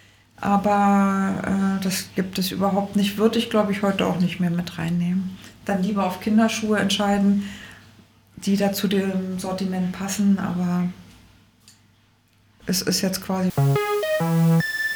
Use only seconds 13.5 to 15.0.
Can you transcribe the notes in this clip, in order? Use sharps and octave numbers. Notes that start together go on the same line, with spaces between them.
C#3
G#4
D#5
E3
A6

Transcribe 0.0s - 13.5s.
Aber äh, das gibt es überhaupt nicht. Würde ich, glaube ich, heute auch nicht mehr mit reinnehmen. Dann lieber auf Kinderschuhe entscheiden die da zu dem Sortiment passen, aber es ist jetzt quasi